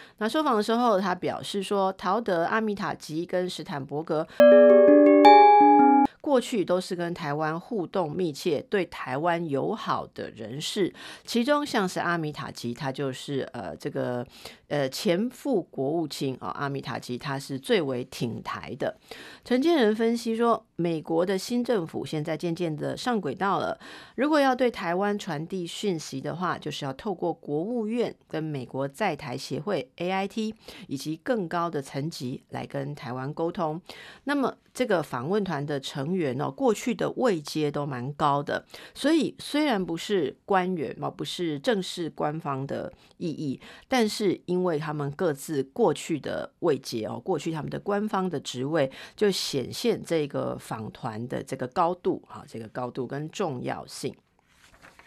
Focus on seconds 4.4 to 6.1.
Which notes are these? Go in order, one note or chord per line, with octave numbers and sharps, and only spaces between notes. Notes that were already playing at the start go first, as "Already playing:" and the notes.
Already playing: B3 D5
G#4
G4
D4
G4
G#4 G#5
G#4
D4
C4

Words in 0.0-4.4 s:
那受访的时候，他表示说，陶德、阿米塔吉跟史坦伯格